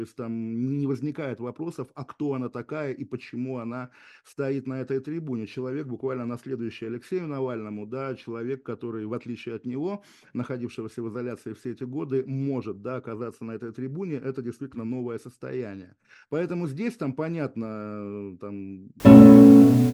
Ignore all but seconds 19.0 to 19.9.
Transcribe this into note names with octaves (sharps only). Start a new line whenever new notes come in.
B2 A3 C#4